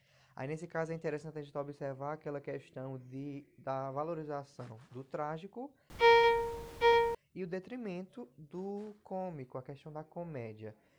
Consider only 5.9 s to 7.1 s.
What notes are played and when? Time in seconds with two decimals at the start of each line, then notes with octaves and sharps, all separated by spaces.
6.00 A#4
6.81 A#4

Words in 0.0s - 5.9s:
Aí nesse caso é interessante a gente observar aquela questão de, da valorização do trágico